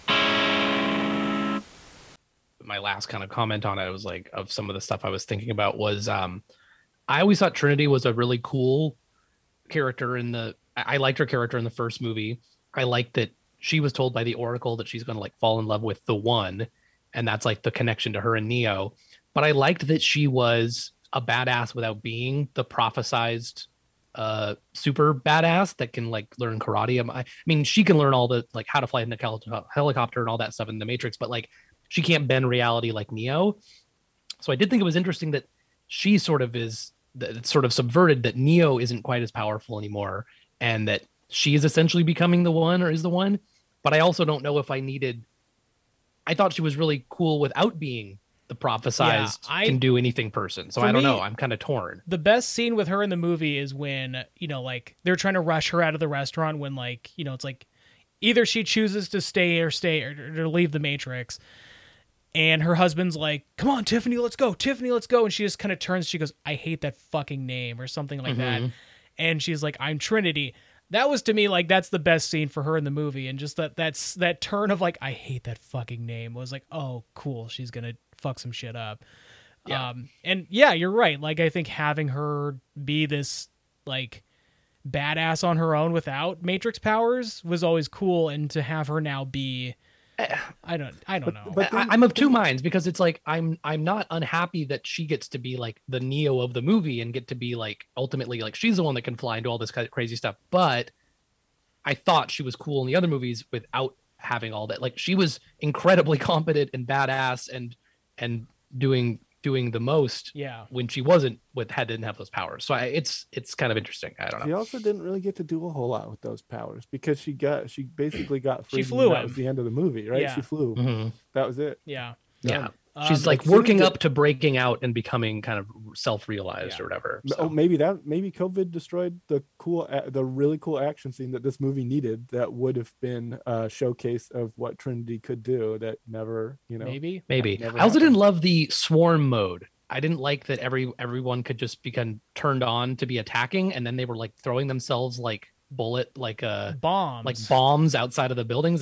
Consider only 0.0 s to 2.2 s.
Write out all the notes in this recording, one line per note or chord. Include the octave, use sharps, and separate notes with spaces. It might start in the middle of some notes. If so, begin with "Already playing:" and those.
G#3 C#4 E4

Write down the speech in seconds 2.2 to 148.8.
my last kind of comment on it was like of some of the stuff i was thinking about was um i always thought trinity was a really cool character in the i liked her character in the first movie. I liked that she was told by the oracle that she's going to like fall in love with the one and that's like the connection to her and neo. But i liked that she was a badass without being the prophesized uh super badass that can like learn karate. I, mean she can learn all the like how to fly in a hel- helicopter and all that stuff in the matrix but like she can't bend reality like neo. So i did think it was interesting that she sort of is that it's sort of subverted that neo isn't quite as powerful anymore and that she is essentially becoming the one or is the one. But i also don't know if i needed i thought she was really cool without being the prophesized I- can do anything person. So i don't me- know. I'm kind of torn. the best scene with her in the movie is when you know like they're trying to rush her out of the restaurant when like you know it's like either she chooses to stay or stay or, or leave the matrix and her husband's like come on tiffany let's go tiffany let's go. And she just kind of turns she goes i hate that fucking name or something like that. And she's like i'm trinity. That was to me like that's the best scene for her in the movie. And just that that's that turn of like i hate that fucking name was like oh cool she's gonna fuck some shit up. Yeah. um and yeah you're right. Like i think having her be this like badass on her own without matrix powers was always cool. And to have her now be i don't i don't know But I, then- I'm of two minds because it's like I'm I'm not unhappy that she gets to be like the Neo of the movie and get to be like ultimately like she's the one that can fly and do all this kind of crazy stuff. But I thought she was cool in the other movies without having all that. Like she was incredibly competent and badass and and doing doing the most Yeah. when she wasn't with had didn't have those powers. So I, it's it's kind of interesting. I don't know She also didn't really get to do a whole lot with those powers because she got she basically got She flew That him. was the end of the movie, right? Yeah. She flew. Mhm. That was it. Yeah. Yeah. Um, She's like like, working seeing up to breaking out and becoming kind of self-realized Yeah. or whatever. Oh, maybe that maybe COVID destroyed the cool, the really cool action scene that this movie needed. That would have been a showcase of what Trinity could do. That never, you know, maybe. Maybe. Never I also happened. didn't love the swarm mode. I didn't like that every everyone could just become turned on to be attacking, and then they were like throwing themselves like bullet like uh Bombs. like bombs outside of the buildings.